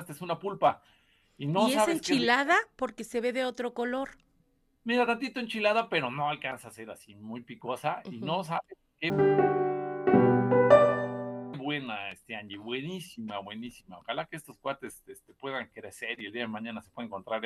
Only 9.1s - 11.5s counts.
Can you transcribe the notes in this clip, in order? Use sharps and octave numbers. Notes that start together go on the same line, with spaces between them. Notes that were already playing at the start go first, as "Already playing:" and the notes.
Already playing: D3 G3
G4
F#4
F#4
B2 G3 B3 G4
B4
D5